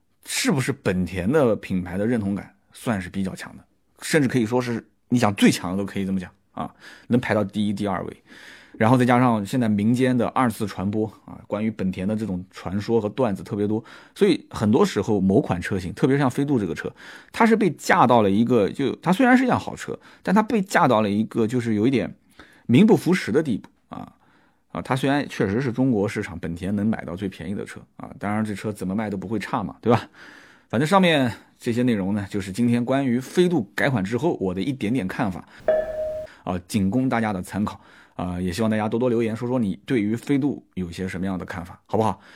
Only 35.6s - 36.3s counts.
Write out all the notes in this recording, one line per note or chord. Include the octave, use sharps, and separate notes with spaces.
D#5